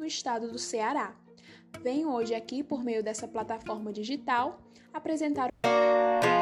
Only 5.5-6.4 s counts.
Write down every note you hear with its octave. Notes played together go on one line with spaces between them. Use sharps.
A#3 D4 F#4
F3 G#3 B3 F4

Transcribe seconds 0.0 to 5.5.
no estado do Ceará. Venho hoje aqui, por meio dessa plataforma digital, apresentar